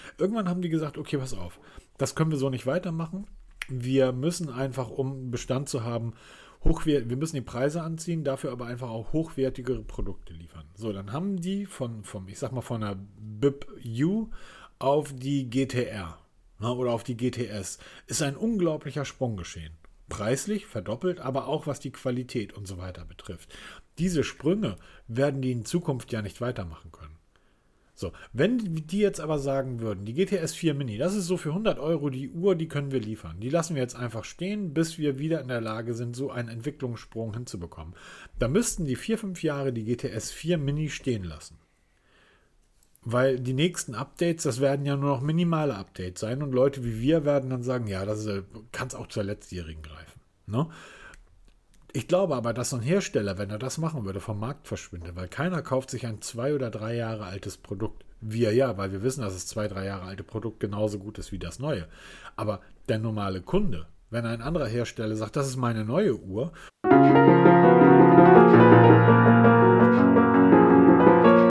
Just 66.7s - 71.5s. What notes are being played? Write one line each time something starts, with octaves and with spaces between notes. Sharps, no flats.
F#4
C#3 F4
C#3
A#4
F3
F3
B3 F#4
C#3
F#4
F3
F4
F3
F#4
A#3 G#4
A#2
B4
A#2
A#4
A#2
A#3
A#3
A#3
F#3
A#3 B4
F#2
A#3
F#2
F3 G#4
F#2
F3
B4
F3
A#3 C#5